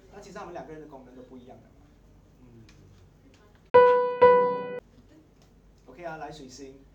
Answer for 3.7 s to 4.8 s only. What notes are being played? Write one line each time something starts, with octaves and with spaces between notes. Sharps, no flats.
B4
B4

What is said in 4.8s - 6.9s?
OK 啊，来水星，